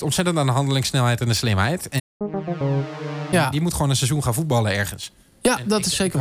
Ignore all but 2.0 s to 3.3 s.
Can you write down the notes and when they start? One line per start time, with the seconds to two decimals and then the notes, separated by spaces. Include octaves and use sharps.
2.21 D#3 G#3
2.34 G3
2.47 F3
2.61 C#3
2.73 D3